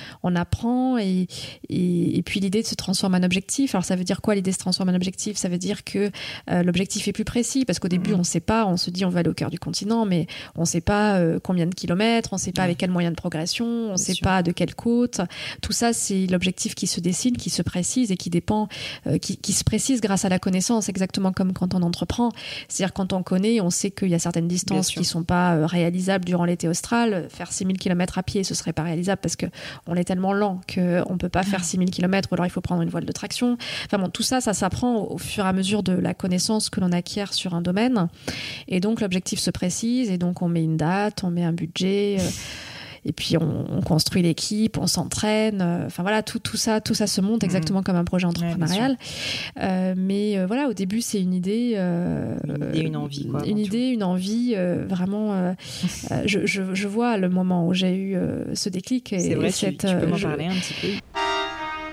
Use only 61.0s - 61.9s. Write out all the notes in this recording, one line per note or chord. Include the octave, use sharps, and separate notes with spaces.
D#4 E4 G4 F5 A#5
D#4